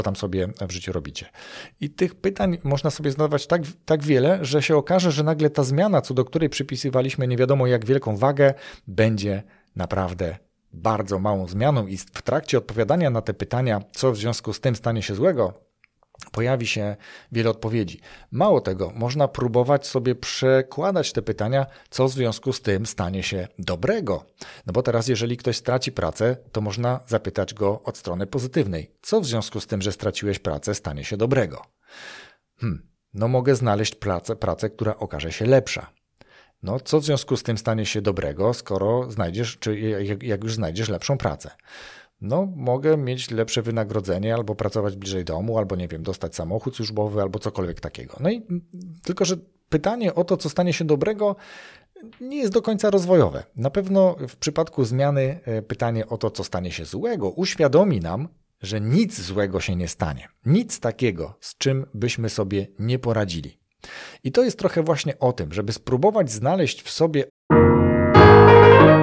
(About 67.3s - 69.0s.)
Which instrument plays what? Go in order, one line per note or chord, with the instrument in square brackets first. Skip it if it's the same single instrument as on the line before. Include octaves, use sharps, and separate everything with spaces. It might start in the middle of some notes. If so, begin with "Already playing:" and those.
[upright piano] F#1 F2 D#3 A#4
G#1 G#2 D#3 G#4
A#4
G#4
A#4
C5
D#3 C#5
D#5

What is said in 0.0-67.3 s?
tam sobie w życiu robicie. I tych pytań można sobie zadawać tak, tak wiele, że się okaże, że nagle ta zmiana, co do której przypisywaliśmy nie wiadomo jak wielką wagę, będzie naprawdę bardzo małą zmianą i w trakcie odpowiadania na te pytania, co w związku z tym stanie się złego, pojawi się wiele odpowiedzi. Mało tego, można próbować sobie przekładać te pytania, co w związku z tym stanie się dobrego. No bo teraz, jeżeli ktoś straci pracę, to można zapytać go od strony pozytywnej. Co w związku z tym, że straciłeś pracę, stanie się dobrego? Hmm, no mogę znaleźć pracę, pracę, która okaże się lepsza. No, co w związku z tym stanie się dobrego, skoro znajdziesz, czy jak już znajdziesz lepszą pracę? No, mogę mieć lepsze wynagrodzenie, albo pracować bliżej domu, albo nie wiem, dostać samochód służbowy, albo cokolwiek takiego. No i tylko, że pytanie o to, co stanie się dobrego, nie jest do końca rozwojowe. Na pewno w przypadku zmiany e, pytanie o to, co stanie się złego, uświadomi nam, że nic złego się nie stanie. Nic takiego, z czym byśmy sobie nie poradzili. I to jest trochę właśnie o tym, żeby spróbować znaleźć w sobie